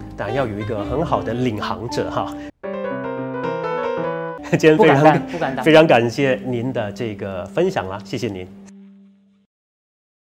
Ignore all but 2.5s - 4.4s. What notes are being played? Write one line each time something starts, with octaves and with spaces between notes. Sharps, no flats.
G3 C#5
C5
B4 C#5
C3
A#4 C5
C3
B4
E3 A#4 C5
A4 B4
B3
C#5
A#4 C5
E3
B4 C#5